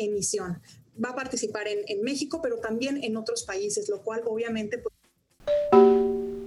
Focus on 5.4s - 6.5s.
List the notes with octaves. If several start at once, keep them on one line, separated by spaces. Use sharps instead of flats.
D5
A#3 F#4 G4 B5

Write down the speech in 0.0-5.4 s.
emisión. Va a participar en, México, pero también en otros países, lo cual obviamente pues,